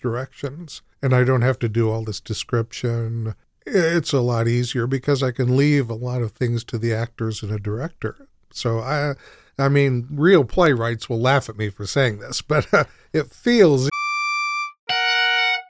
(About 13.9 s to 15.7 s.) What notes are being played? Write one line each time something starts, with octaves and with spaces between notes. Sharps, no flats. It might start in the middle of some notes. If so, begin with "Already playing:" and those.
D6
A#4 F#5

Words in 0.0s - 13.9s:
directions, and I don't have to do all this description. It's a lot easier because I can leave a lot of things to the actors and a director. So I, I mean, real playwrights will laugh at me for saying this, but uh, it feels